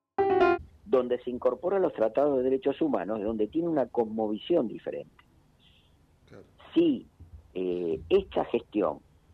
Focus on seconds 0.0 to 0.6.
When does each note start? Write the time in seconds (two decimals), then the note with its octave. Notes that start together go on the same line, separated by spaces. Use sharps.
0.18 G4
0.30 F#4
0.40 F4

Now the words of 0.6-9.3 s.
donde se incorporan los tratados de derechos humanos, donde tiene una conmovisión diferente. Si eh, esta gestión,